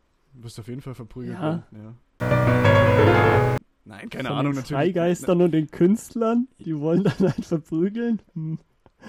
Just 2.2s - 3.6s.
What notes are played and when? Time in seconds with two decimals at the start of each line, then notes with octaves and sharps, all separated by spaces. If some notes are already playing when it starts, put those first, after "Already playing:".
Already playing: B1 B2 D5
2.31 B1 D5
2.47 B2
2.64 G#1 C#5
2.75 C#5
2.81 G#1 B4
2.98 G#2 A4
3.07 F4
3.14 G#1 G#4
3.24 A4
3.32 B2 G#4